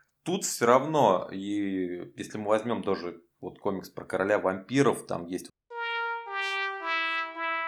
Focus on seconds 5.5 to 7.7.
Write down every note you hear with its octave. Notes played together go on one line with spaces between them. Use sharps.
A#4
G4
E4
E4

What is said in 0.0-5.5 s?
Тут все равно, и если мы возьмем тоже вот комикс про короля вампиров, там есть